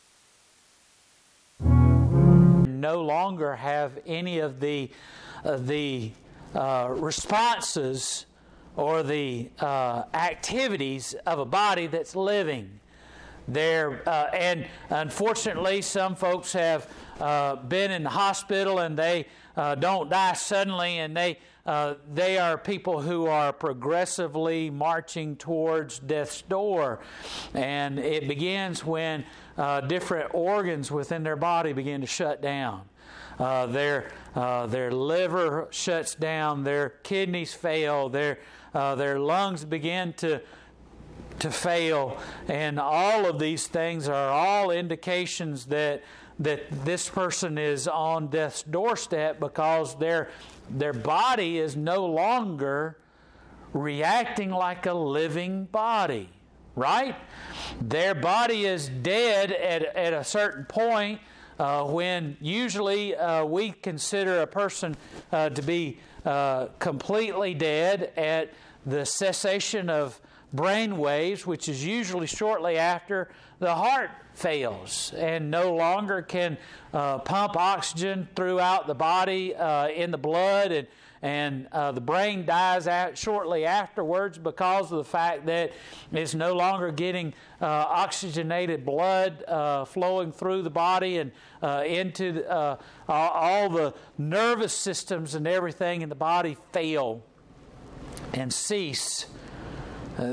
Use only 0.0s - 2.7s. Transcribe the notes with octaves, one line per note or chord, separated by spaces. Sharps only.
E2 B2 C#4
C2 C#3 F3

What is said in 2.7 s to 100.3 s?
no longer have any of the uh, the uh, responses or the uh, activities of a body that's living. There uh, and unfortunately, some folks have uh, been in the hospital and they uh, don't die suddenly, and they uh, they are people who are progressively marching towards death's door, and it begins when uh, different organs within their body begin to shut down. Uh, their uh, their liver shuts down, their kidneys fail, their their lungs begin to to fail. And all of these things are all indications that that this person is on death's doorstep because their their body is no longer reacting like a living body. Right? Their body is dead at, at a certain point uh, when usually uh, we consider a person uh, to be uh, completely dead at the cessation of brain waves, which is usually shortly after the heart fails and no longer can uh, pump oxygen throughout the body uh, in the blood and and uh, the brain dies out shortly afterwards because of the fact that it's no longer getting uh, oxygenated blood uh, flowing through the body and uh, into the, all the nervous systems and everything in the body fail and cease. Uh,